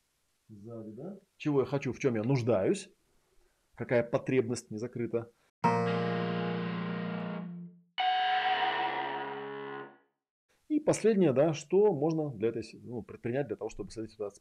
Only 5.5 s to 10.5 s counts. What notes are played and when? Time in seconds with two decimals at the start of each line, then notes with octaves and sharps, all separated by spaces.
5.64 A#2 F3 A3 C5 A#5
5.87 G#3 A#3
8.00 C#2 F#5